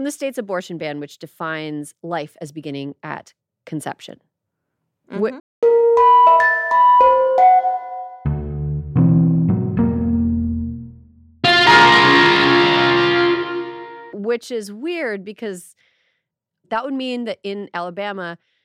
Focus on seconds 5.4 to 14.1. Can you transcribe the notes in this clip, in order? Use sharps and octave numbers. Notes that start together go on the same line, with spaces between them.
A#4
B5
E5
A6
B5
C5
F#5
D2
B2 E3 C4
G#2 F#3
E1 A#3
F4 F5
F4 G#4 A#4 A#5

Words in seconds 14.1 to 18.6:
which is weird because that would mean that in Alabama,